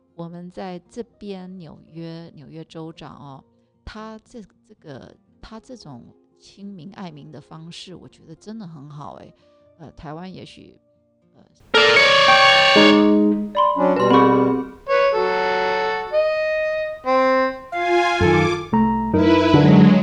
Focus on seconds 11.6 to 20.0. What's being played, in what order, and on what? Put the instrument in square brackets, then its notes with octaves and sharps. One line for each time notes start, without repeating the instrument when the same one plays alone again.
[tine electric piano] A4 [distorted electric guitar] A#4 D5
[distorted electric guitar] C#5 D5 [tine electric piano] C#7
[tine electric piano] G5 C#6
G#3 D#4
[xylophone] D5 B5 C6
[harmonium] F#3 C#4 D4
[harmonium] B2 G3 [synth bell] B4 C6
[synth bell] C4 G#4 [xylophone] B5 C#6
[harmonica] B4 C#5
F#3 F#4 A4
D#5
C4
[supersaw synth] F4 G#5 [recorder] F5
[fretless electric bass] F#2 D#3 [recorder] A4 [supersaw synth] D6
[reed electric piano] C2 A3 A#5
[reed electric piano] F#2 D#4 A#4 [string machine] E4 B4
[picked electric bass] D3 [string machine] F#3 G#3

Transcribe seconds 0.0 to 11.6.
我们在这边纽约，纽约州长哦，他这这个他这种亲民爱民的方式，我觉得真的很好诶。呃，台湾也许呃